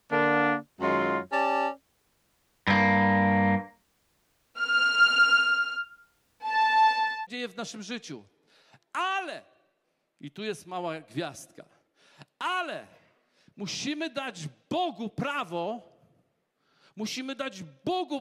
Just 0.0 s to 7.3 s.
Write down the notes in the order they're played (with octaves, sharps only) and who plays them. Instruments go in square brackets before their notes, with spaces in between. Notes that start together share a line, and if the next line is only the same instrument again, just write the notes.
[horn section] D3 A#3 D4
F#2 D#3 F#3 G#3 F4 C6
C#4 G4 D5 A5
[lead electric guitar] G2 A#3
[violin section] F6
A5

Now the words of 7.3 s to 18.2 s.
dzieje w naszym życiu. Ale, i tu jest mała gwiazdka, ale musimy dać Bogu prawo, musimy dać Bogu